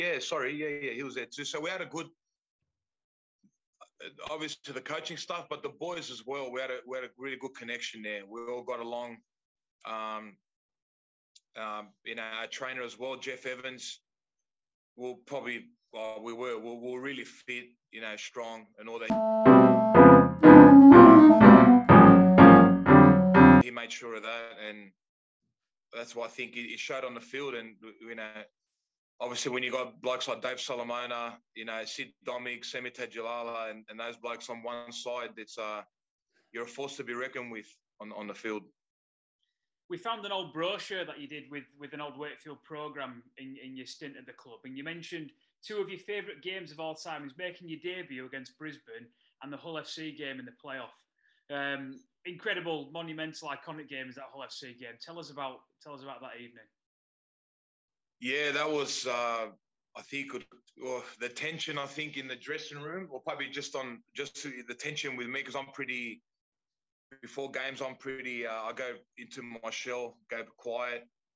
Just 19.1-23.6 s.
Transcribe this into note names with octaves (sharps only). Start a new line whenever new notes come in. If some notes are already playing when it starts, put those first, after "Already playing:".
Already playing: A3
B2 G3 C4
F2 C#3 F3 G#3 B3
F2 C#3 F3 G#3 B3 D#4
D4
C#4
C#4
B1 A#2 G3 C4 F4
E4
D#4
A3
B1 A#2 G3 G#3 C4
A3
B3
A1 G#2 F3 F#3 A#3 C#4
A1 G#2 F3 A#3 C#4
F2 D3 F#3 G3
F2 D3 G3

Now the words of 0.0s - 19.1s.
Yeah, sorry. Yeah, yeah, he was there too. So we had a good, obviously the coaching stuff, but the boys as well. We had a we had a really good connection there. We all got along. Um, um, you know, our trainer as well, Jeff Evans. We'll probably well, we were we were really fit, you know, strong and all that.